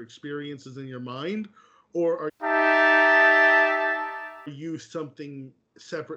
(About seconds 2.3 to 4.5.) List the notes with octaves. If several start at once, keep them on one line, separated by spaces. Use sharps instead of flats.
D#4 G4 E5 A5